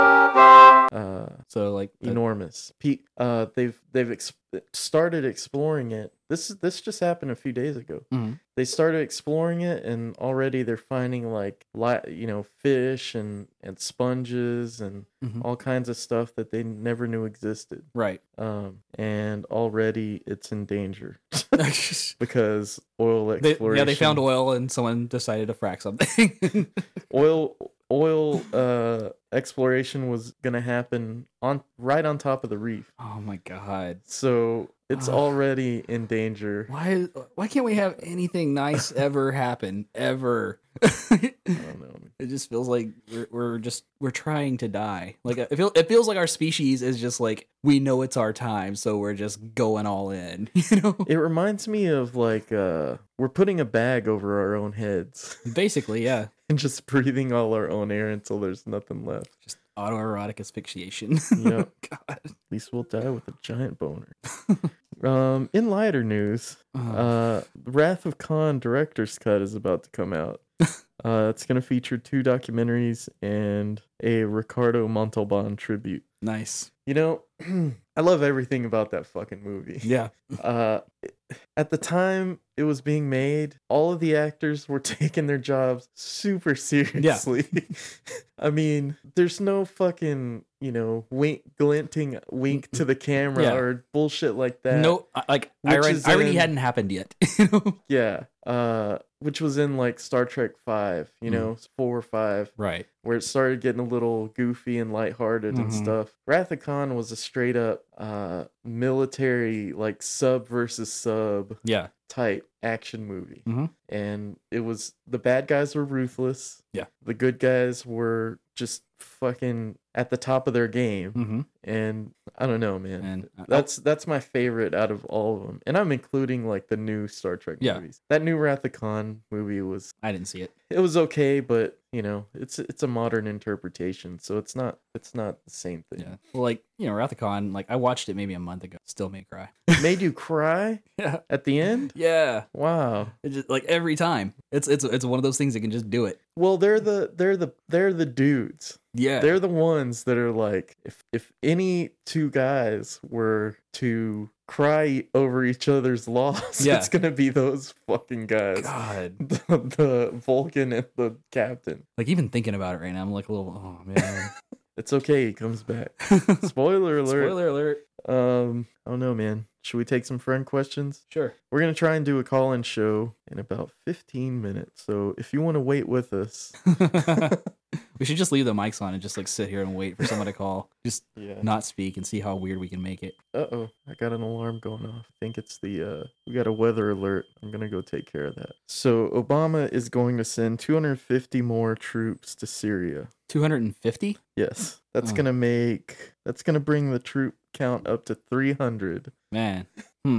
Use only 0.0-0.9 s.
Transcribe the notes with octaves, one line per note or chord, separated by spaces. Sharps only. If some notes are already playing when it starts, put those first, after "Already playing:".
Already playing: C#4 G4 A#4
C4 G4 C5 E5